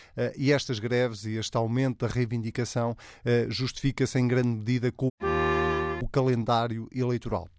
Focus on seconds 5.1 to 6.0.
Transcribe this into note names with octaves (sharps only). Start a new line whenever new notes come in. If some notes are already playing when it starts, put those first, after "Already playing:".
D#2 F4 G4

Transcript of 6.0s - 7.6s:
o calendário eleitoral.